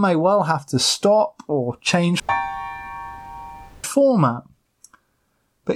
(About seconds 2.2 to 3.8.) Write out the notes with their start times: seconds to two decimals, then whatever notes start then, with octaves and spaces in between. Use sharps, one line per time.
2.29 G5 A#5 C#6 A6